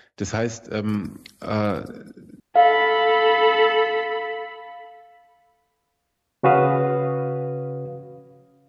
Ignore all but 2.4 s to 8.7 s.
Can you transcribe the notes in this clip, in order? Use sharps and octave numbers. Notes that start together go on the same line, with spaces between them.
A4 F5 B5
C#3 C#4 F#4 B4 F5 D#6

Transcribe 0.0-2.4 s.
das heißt, ähm, äh,